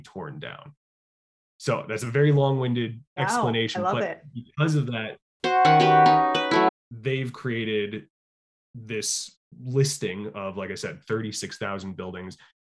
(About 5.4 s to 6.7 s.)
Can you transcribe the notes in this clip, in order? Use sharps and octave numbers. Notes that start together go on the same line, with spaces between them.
F#4 C5
D#3 C#4 F#5
F#4 G4 B4
C#4 D#4
B4
F#3 A3 E4